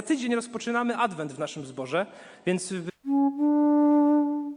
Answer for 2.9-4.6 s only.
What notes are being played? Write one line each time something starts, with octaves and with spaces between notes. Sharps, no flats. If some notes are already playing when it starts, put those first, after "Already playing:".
C#4
D4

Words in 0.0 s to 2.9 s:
tydzień rozpoczynamy Adwent w naszym zborze, więc